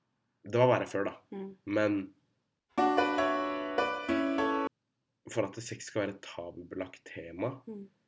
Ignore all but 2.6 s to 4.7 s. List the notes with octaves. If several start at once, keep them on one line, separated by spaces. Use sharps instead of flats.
D4 F#4
B4 D5
C#5 E5
B4 D5
C#4 E4
A4 C#5